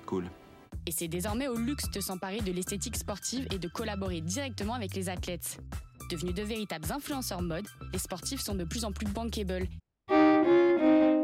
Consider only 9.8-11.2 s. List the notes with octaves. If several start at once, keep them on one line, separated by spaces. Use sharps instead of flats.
D#4 G4
C#4 F4
C4 D#4